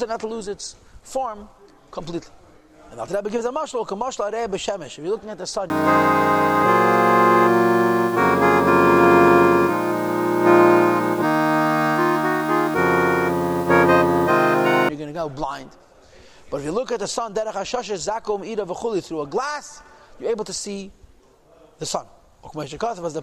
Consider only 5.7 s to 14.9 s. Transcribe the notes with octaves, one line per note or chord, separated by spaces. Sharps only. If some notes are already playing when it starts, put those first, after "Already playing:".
Already playing: F#2 D#3 G#3 D#4
G#4 C5
A#2 F#3 A#3 F4
F2 C#3 F#3 A#3 F#4 A#4
F4 G#4
F4
A#2 F3 G#3 D#4
F4
D#3 A#3 D#4
F4
F#4
F4 G#4
F2 C#3 F3 F#4 A#4
A#4 C#5
C5 D#5
C3 D#3 G#3 C4 F4 C5 D#5
F#5 A#5